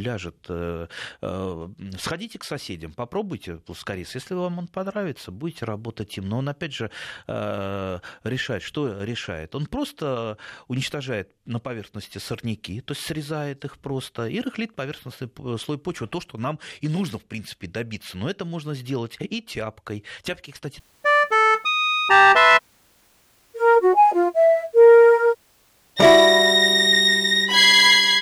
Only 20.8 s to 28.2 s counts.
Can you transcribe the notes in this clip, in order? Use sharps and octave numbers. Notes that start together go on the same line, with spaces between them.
D5
A4
D#6
G4 A5 A#5
B4 E5 A5 C6
A#4
F#4
G#5
F4
E5
A#4
G3 E4 F#4 A#6
B5 G#6 C7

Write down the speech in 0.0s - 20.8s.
ляжет? Сходите к соседям, попробуйте плоскорез. Если вам он понравится, будете работать хотим. Но он, опять же, э, решает, что решает. Он просто уничтожает на поверхности сорняки, то есть срезает их просто и рыхлит поверхностный слой почвы, то, что нам и нужно, в принципе, добиться. Но это можно сделать и тяпкой. Тяпки, кстати,